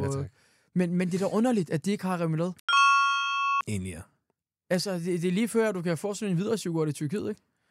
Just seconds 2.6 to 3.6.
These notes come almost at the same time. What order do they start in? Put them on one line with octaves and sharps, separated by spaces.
F6 C#6 E7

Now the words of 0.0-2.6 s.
Ja, tak. men, men det er da underligt, at de ikke har remoulade.